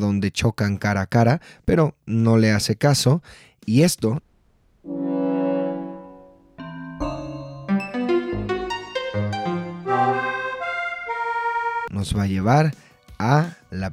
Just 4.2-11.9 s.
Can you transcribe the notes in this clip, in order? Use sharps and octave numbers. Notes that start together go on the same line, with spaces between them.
E3 F#3 C#4
E3 C4
C#3 D4 D#4 C#5 E5 F5 C6
G3
E7
B3
F4
G#1
F#4
A#5
C5
G#2
G5
F3
B2 C4 G4
C5
F5
A#4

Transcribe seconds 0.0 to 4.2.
donde chocan cara a cara, pero no le hace caso y esto